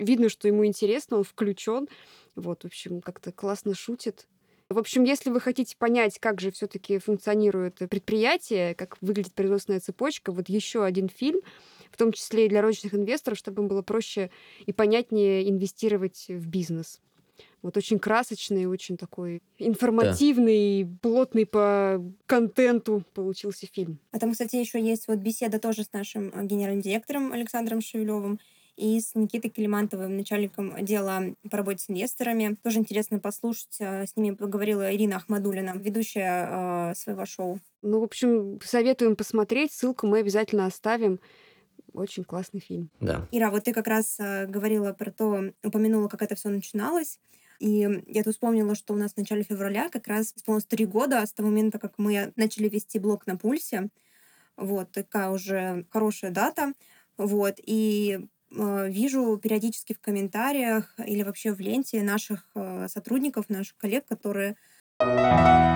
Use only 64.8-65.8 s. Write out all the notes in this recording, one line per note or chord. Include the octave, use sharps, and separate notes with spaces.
B2 D#5
E5
F#5
E2
E5
F#5